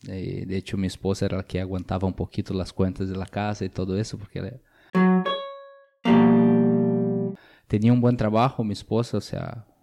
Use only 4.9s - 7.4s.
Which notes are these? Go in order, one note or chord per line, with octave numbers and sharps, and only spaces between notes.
F#3
C#5
B2 F3 G3 A3 A#3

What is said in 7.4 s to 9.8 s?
tenía un buen trabajo, mi esposa, o sea,